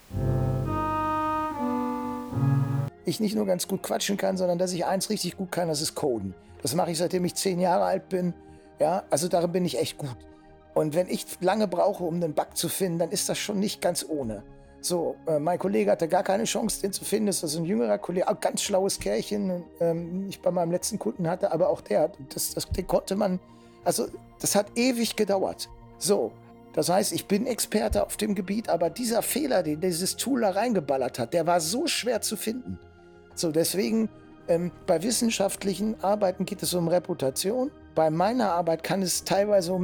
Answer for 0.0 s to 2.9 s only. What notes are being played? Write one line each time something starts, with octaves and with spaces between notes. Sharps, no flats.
G1 C3
D#4
B3 D4
A#2 C#3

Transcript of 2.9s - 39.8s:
ich nicht nur ganz gut quatschen kann, sondern dass ich eins richtig gut kann, das ist Coden. Das mache ich seitdem ich zehn Jahre alt bin ja, also darin bin ich echt gut. Und wenn ich lange brauche, um einen Bug zu finden, dann ist das schon nicht ganz ohne. So, äh, mein Kollege hatte gar keine Chance, den zu finden. Das ist ein jüngerer Kollege, auch ganz schlaues Kerlchen, ähm, ich bei meinem letzten Kunden hatte, aber auch der, das, das, den konnte man, also das hat ewig gedauert. So, das heißt, ich bin Experte auf dem Gebiet, aber dieser Fehler, den dieses Tool da reingeballert hat, der war so schwer zu finden. So, deswegen, ähm, bei wissenschaftlichen Arbeiten geht es um Reputation bei meiner Arbeit kann es teilweise um